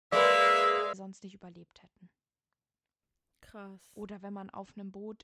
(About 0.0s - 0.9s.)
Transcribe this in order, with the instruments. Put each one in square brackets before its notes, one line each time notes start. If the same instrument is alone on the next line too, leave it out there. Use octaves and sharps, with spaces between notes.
[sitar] G#3 A#3 [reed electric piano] B4 D5 [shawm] E5 [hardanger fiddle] F5